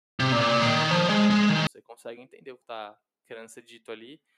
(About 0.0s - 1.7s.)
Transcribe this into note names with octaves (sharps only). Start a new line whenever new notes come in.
C3
A#2
D#3
F3
G#3
G#3
D#3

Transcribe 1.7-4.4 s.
Você consegue entender o que tá querendo ser dito ali.